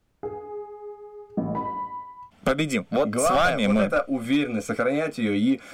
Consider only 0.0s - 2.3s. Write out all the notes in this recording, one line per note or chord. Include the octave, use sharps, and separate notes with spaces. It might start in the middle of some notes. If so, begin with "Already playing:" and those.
G#4
A1
B5